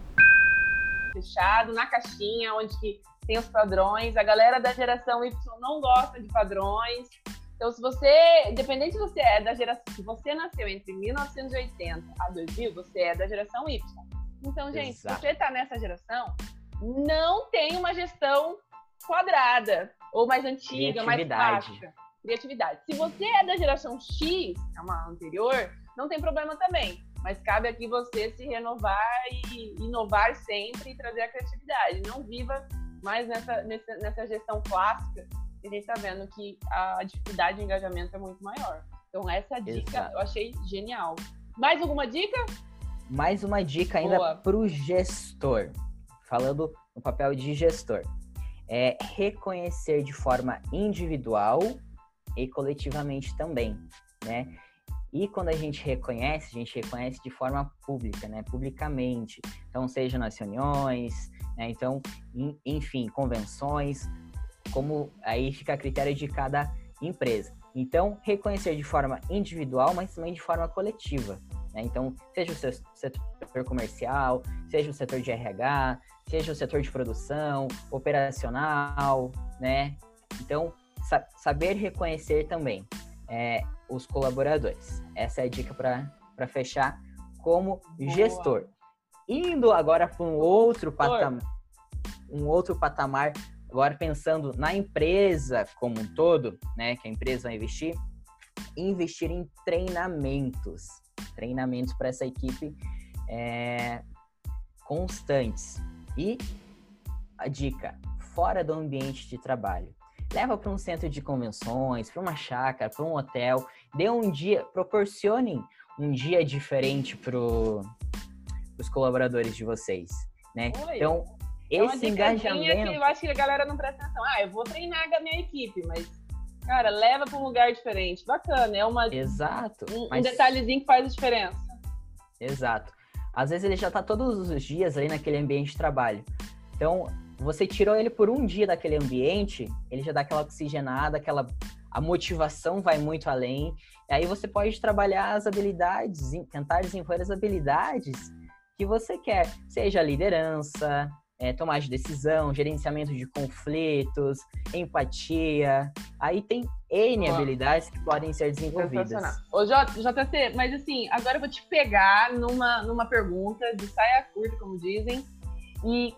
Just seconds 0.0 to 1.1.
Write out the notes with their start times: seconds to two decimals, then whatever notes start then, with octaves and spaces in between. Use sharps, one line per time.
0.18 G6 D#7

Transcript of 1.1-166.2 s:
fechado, na caixinha, onde que tem os padrões. A galera da geração Y não gosta de padrões. Então, se você, independente se você é da geração, se você nasceu entre 1980 a 2000, você é da geração Y. Então, gente, Exato. se você está nessa geração, não tem uma gestão quadrada ou mais antiga, mais fácil. Criatividade. Se você é da geração X, é uma anterior, não tem problema também. Mas cabe aqui você se renovar e inovar sempre e trazer a criatividade. Não viva mais nessa, nessa, nessa gestão clássica que a gente está vendo que a dificuldade de engajamento é muito maior. Então, essa dica Exato. eu achei genial. Mais alguma dica? Mais uma dica ainda para o gestor. Falando no papel de gestor. É reconhecer de forma individual e coletivamente também, né? E quando a gente reconhece, a gente reconhece de forma pública, né? Publicamente. Então, seja nas reuniões, né? Então, enfim, convenções, como aí fica a critério de cada empresa. Então, reconhecer de forma individual, mas também de forma coletiva. Né? Então, seja o setor comercial, seja o setor de RH, seja o setor de produção, operacional, né? Então, sa saber reconhecer também é, os colaboradores. Essa é a dica para fechar como Boa. gestor. Indo agora para um outro patamar, um outro patamar, agora pensando na empresa como um todo, né, que a empresa vai investir, investir em treinamentos, treinamentos para essa equipe é, constantes. E a dica, fora do ambiente de trabalho leva para um centro de convenções, para uma chácara, para um hotel, dê um dia, proporcionem um dia diferente para os colaboradores de vocês, né? Oi. Então, é esse engajamento... Eu acho que a galera não presta atenção. Ah, eu vou treinar a minha equipe, mas, cara, leva para um lugar diferente. Bacana, é uma... Exato. Um, mas... um detalhezinho que faz a diferença. Exato. Às vezes ele já está todos os dias ali naquele ambiente de trabalho. Então, você tirou ele por um dia daquele ambiente, ele já dá aquela oxigenada, aquela a motivação vai muito além. E aí você pode trabalhar as habilidades, tentar desenvolver as habilidades que você quer, seja liderança, é, tomar de decisão, gerenciamento de conflitos, empatia. Aí tem N habilidades que podem ser desenvolvidas. Ô, JC, mas assim, agora eu vou te pegar numa, numa pergunta de saia curta, como dizem. E